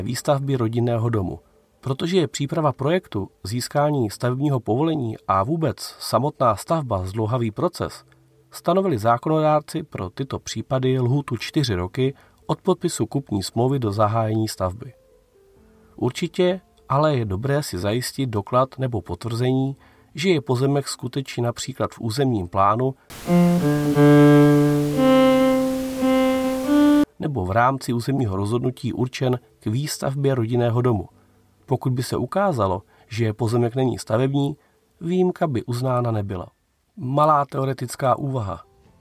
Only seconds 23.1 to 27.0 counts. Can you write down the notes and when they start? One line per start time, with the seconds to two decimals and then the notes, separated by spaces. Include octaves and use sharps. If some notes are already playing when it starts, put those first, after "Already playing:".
23.26 F3
23.61 D3
23.94 D3
24.96 C4
25.99 C4
26.66 D4